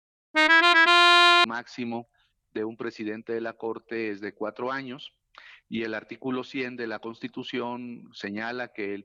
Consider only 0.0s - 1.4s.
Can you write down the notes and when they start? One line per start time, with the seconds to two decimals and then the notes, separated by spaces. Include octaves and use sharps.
0.36 D#4
0.48 E4
0.62 F4
0.74 E4
0.86 F4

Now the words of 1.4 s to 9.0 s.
máximo de un presidente de la Corte es de cuatro años y el artículo 100 de la Constitución señala que el